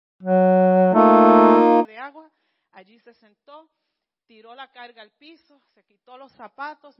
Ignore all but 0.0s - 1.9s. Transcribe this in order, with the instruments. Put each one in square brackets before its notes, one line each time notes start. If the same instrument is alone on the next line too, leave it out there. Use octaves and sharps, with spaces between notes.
[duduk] F#3
[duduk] A3 [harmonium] A#3 D#4 F4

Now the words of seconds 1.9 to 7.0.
de agua, allí se sentó, tiró la carga al piso, se quitó los zapatos,